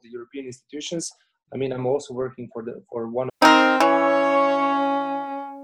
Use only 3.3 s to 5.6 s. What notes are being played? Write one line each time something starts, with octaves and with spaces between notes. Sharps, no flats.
C4 D#4 A#4
E3 C#4 C#5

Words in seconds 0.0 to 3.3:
the European institutions. I mean, I'm also working for the for one